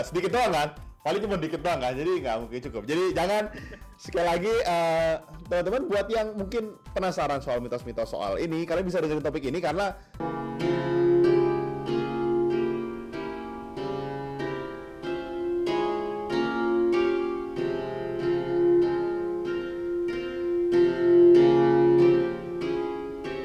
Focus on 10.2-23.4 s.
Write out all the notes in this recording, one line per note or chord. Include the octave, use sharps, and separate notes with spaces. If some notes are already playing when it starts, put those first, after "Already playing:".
Already playing: C#3 E3 A#3
C#3 F3 C4 E4
G#3 E4 G4
A#3 C#4 F4 G#4
A#3 E4 G4
A#3 C#4 E4 G4
C#3 G3 C4
C4 E4 G4 A#4
C#4 F4 C5 E5
G#3 E4 G#4 C#5
A#3 C#4 F4 A#4
C#4 G4 C#5 F5
C3 F3 G#3 C4
C#3 F3 C4 F4
F3 G#3 C4 F4
C4 F4 A#4
C4 F4 A#4
C3 F3 C4 F4
C#3 F3 A#3
F3 C4 G4
C#4 E4 G#4
C4 G4 C#5 E5